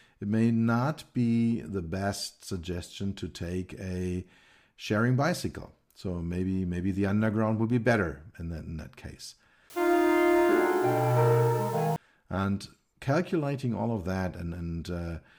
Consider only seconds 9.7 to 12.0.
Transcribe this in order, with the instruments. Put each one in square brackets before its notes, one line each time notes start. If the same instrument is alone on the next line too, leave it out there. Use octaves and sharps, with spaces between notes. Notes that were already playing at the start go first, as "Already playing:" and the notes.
[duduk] D#4 [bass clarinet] F4
[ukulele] D4 F#4 G#4 [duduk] A4
[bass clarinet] B2 [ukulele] G5
[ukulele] D#4 A#4
[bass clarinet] G#3
[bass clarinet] D#3 [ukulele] F5 F#5 G#5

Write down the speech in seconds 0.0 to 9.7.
it may not be the best suggestion to take a sharing bicycle so maybe maybe the underground would be better in that in that case.